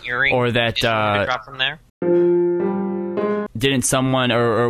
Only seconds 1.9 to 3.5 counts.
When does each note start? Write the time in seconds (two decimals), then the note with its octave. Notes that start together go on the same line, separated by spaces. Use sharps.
2.02 F3
2.60 G3
3.17 G#3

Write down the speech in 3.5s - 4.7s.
didn't someone or, or